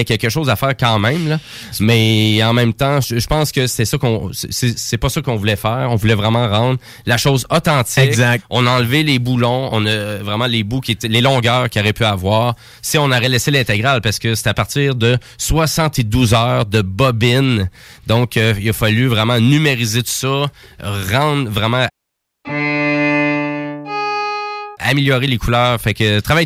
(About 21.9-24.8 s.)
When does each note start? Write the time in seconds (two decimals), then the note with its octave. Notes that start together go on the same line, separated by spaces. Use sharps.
22.48 D3 D4
23.87 G#4